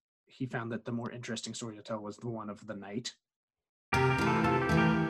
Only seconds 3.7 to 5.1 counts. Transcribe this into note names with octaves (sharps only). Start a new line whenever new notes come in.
C3 G4 A#4
G4 A#4
E3 A3
F4 A4
C3 F4 A4
G4
E3 A3
G4 A#4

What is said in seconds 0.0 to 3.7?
he found that the more interesting story to tell was the one of the knight.